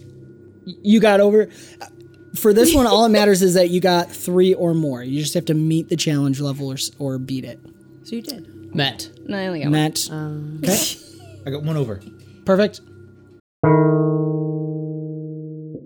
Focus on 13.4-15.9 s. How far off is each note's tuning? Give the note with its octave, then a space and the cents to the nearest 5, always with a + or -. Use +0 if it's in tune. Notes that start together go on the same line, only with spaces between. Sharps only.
D#3 +0 E4 -20 A4 +0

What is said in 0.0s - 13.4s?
You got over. For this one, all it matters is that you got three or more. You just have to meet the challenge level or, or beat it. So you did. Met. No, I only got one. Matt. okay. I got one over. Perfect.